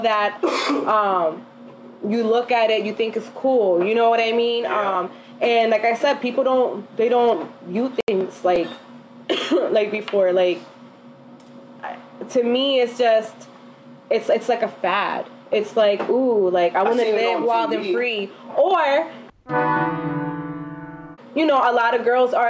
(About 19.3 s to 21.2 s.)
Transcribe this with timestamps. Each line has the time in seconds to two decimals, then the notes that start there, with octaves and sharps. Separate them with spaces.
19.49 D#3 B3 D4 F#4 B4
19.76 E3
20.03 D3